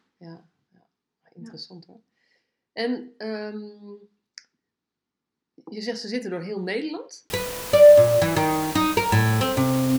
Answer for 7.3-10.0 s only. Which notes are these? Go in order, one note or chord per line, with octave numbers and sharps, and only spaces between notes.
B4
D5
A#2
E3
D#3
D#4
A#4
A2
C4
C3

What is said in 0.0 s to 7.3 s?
Ja, ja. interessant hoor. En ehm, je zegt ze zitten door heel Nederland.